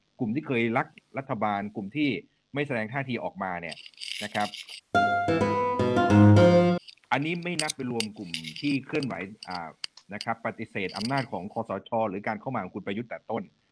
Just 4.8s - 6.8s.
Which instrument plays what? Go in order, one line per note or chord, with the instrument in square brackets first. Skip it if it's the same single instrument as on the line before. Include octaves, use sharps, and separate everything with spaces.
[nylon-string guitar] F5
E3
B3
B2
F4
G#2
F3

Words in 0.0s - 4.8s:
กลุ่มที่เคยรักรัฐบาล กลุ่มที่ไม่แสดงท่าทีออกมาเนี่ยนะครับ